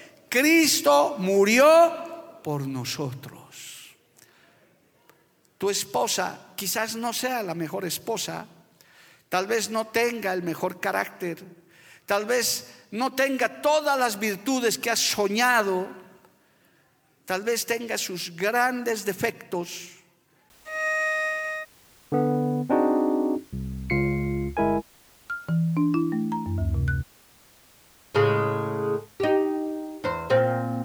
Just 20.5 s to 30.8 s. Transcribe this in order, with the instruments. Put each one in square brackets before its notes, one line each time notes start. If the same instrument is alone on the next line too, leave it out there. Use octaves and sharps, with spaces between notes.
[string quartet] D#5
[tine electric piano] D3 B3
C4 D4 D#4 F#4 G#4
C2
C#2 F4 C7 C#7
G1 G#3 E4 A#4 G#5
[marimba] F6
E3
D4
E4
A3
A#5
F#2
D2
C3
F#6
[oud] A2 C#3 G#3
D#4 G4
E2 C5
A#2 C4